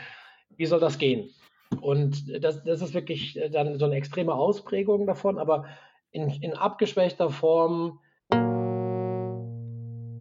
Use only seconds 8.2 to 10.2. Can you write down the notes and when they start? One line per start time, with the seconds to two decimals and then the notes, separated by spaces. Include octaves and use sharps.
8.32 A#2 F#3 A#3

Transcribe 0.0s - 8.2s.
Wie soll das gehen? Und das, das ist wirklich dann so eine extreme Ausprägung davon, aber in, in abgeschwächter Form,